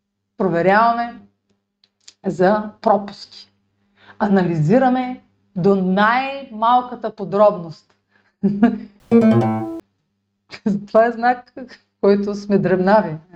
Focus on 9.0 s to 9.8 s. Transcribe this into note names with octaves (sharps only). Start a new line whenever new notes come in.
A#3
A3
A#2
A2